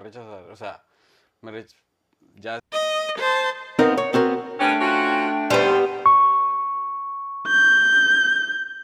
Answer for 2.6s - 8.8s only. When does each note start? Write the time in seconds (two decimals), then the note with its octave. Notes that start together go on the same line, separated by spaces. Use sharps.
2.73 D#5
3.19 C5 A5
3.79 B3 C4 D#4 A#4 F5
3.97 C#5
4.13 B3 C4 F#4 A#4
4.59 G3 A3 B3 C#4 D4 G5
4.80 F3 C#4 F#4
5.50 D#2 G3 B3 C5
6.06 C#6
7.48 G6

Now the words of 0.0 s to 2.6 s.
a rechazar, o sea, me rech- ya